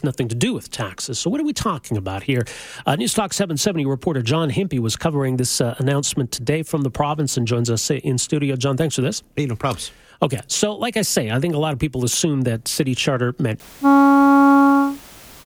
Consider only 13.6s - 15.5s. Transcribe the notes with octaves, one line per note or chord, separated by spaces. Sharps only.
C#4